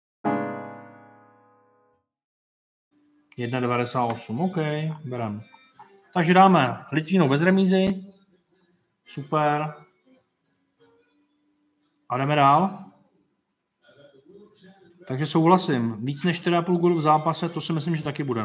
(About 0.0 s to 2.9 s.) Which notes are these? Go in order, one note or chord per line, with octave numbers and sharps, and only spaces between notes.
A2 C#3 G#3 B3 D4 D#4